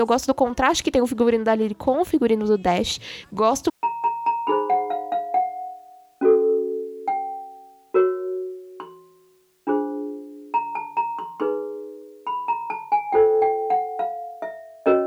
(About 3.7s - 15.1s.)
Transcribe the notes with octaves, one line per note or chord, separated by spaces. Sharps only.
A#5
A#5
A#5
D#4 G#4 C5 B5
F#5
F5
F5
F#5
C#4 F#4 A4
G5
F#4 A#4 C#5
C6
D4 F4 G#4 C5
A#5
A5
A#5
C6
D#4 G#4 B4 C6
B5
A#5
A5
G#5
F4 A4 C5 G5
G5
F#5
F5
E5
C#4 F#4 A#4 C#5 D#5